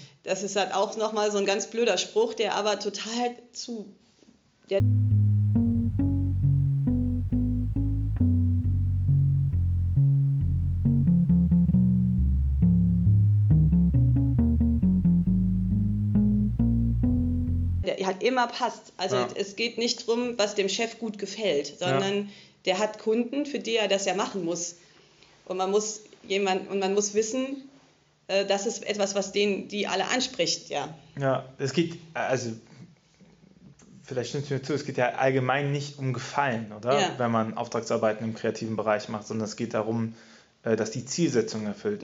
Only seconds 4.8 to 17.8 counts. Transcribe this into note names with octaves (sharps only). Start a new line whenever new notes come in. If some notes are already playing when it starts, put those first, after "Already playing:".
Already playing: G#2 B3
G#2
F#1 A#3
F#1 C#4
C#3
F#1 B3
G#1 B3
G#1 C#4
F#2 B3
F#1
C#3
F1
C#3
F1
C#3 A#3
F3
D#2 F3
F3
F3
B2 F#3
C#2
G#2 F3
G#2
C#2 D#3
F3
B2 C#4
C#4
D#2 A#3
A#3
F1 F#3
F3
G#1 F#3
G#2
A#1 G#3
A#1 A#3
F1 B3
F1